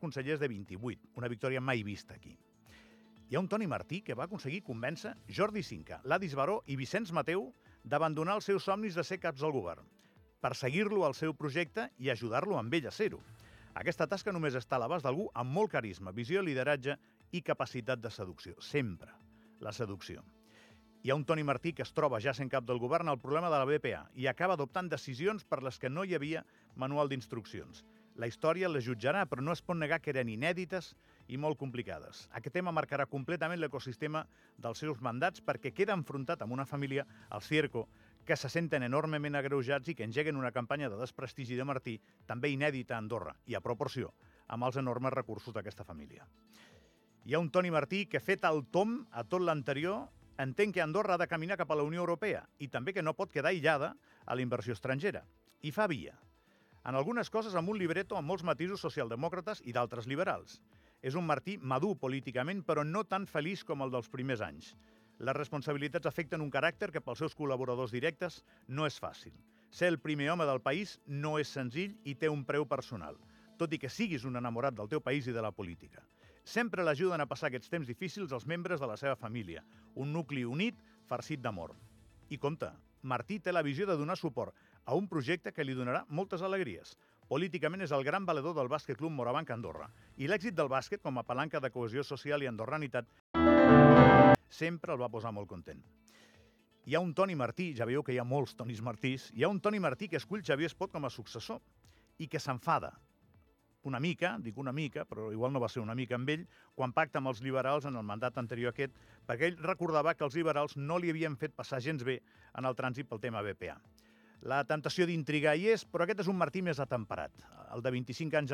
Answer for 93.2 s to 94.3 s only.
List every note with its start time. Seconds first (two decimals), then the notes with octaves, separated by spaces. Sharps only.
93.34 E2 E4
93.46 D4
93.58 C4
93.65 B2 D3 D4
93.91 B3
93.96 C3 G3 C4
94.19 D4